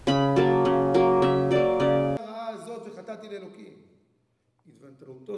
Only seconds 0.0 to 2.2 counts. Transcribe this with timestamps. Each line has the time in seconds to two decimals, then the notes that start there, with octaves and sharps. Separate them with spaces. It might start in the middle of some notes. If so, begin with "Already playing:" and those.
0.07 C#3 B5
0.36 F#3 A#3 A5
0.65 C#3
0.94 F#3 A#3
1.22 C#3 E5
1.51 F#3 A#3 D5
1.80 C#3 D5